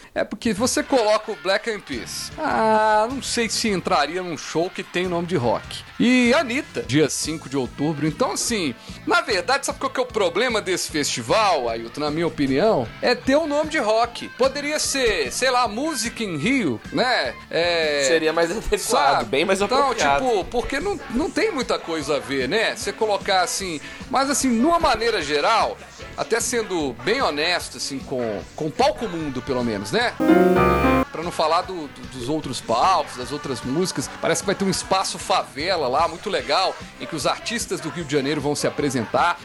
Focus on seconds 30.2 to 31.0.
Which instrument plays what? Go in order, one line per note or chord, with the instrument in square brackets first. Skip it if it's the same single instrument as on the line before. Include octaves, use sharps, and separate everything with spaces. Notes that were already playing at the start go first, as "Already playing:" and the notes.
Already playing: [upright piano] C4 D#4
[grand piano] F#3 [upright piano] F4
[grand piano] C#2
C4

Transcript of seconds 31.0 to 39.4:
Pra não falar do- do- dos outros palcos, das outras músicas. Parece que vai ter um espaço favela lá, muito legal, em que os artistas do Rio de Janeiro vão se apresentar.